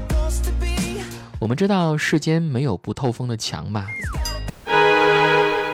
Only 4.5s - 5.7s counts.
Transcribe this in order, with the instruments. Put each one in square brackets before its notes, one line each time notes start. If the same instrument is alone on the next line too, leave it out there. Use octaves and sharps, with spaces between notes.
[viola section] D#3 G#4 A#4 B4 G#5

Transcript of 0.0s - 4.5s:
我们知道世间没有不透风的墙嘛，